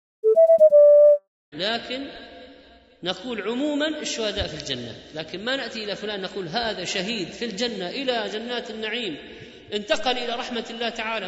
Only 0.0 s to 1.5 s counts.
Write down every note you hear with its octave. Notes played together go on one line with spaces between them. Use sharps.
A4
E5
E5
D#5
D5